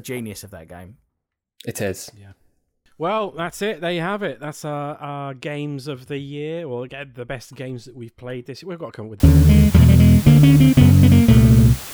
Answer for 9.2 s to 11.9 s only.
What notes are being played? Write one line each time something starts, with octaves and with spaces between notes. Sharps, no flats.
D#2 D3 C#4
G#3
E2 B2 G3 G#3
G3
G#3
D2 D3 A#3
C#4
C4
F#2 C#3 B3
B3
A#3
C2 A#2 A3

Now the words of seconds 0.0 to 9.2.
genius of that game. it is. Well, that's it. There you have it. That's our, our games of the year, or again, the best games that we've played this. We've got to come up with